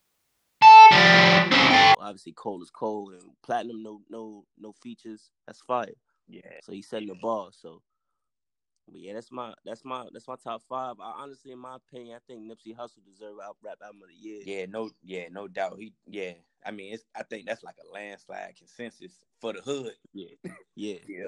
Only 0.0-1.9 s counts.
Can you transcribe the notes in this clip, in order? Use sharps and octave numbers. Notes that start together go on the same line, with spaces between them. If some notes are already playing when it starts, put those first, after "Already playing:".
A4
F3 G3
C#3 C4
A4 G5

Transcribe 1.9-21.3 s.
obviously Cole is Cole and Platinum no no no features. That's fire. Yeah. So he's setting the bar. So, but yeah, that's my that's my that's my top five. I honestly, in my opinion, I think Nipsey Hussle deserve out rap album of the year. Yeah, no, yeah, no doubt. He, yeah. I mean, it's. I think that's like a landslide consensus for the hood. yeah, yeah, Yeah.